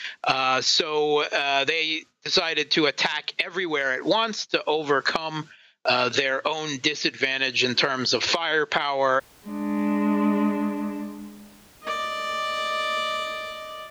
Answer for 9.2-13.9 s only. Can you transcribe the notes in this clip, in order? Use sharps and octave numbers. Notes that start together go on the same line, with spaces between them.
G#3 D4
D5 D#5